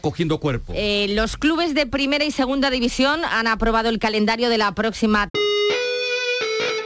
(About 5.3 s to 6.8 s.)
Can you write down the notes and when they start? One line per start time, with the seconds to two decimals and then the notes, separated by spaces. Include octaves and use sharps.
5.35 G#4
5.70 B4
6.41 A4
6.60 B4
6.68 A4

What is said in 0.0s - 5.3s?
cogiendo cuerpo. Eh, los clubes de primera y segunda división han aprobado el calendario de la próxima